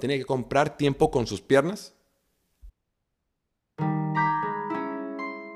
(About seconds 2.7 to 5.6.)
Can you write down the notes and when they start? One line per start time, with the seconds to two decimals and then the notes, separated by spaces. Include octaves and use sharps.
3.78 D#3 G3
4.15 A#5 B5 D6 G6 G#6 B6
4.42 G#3
4.70 C#4 E4
5.19 C6